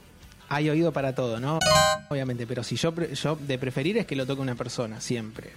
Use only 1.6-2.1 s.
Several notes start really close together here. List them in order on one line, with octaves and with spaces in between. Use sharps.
F#5 D#5 C6 G5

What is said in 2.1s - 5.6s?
Obviamente, pero si yo, yo de preferir es que lo toque una persona, siempre.